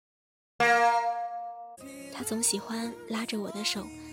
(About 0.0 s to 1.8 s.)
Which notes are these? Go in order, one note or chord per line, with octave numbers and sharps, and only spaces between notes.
A#3